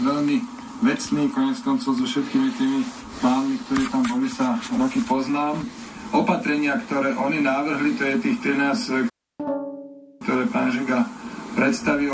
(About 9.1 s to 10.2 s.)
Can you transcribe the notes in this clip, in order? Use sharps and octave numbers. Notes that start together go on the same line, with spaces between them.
D4
C#4